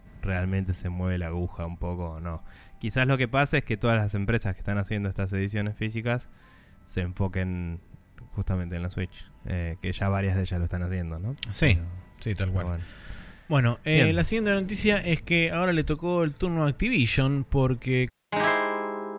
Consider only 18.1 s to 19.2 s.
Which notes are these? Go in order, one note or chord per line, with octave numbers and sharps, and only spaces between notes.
G#3 D#4 E4 G4 C5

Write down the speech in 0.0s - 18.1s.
realmente se mueve la aguja un poco o no. Quizás lo que pasa es que todas las empresas que están haciendo estas ediciones físicas se enfoquen justamente en la Switch, eh, que ya varias de ellas lo están haciendo, ¿no? Sí, sí, tal cual. Bueno, eh, la siguiente noticia es que ahora le tocó el turno a Activision porque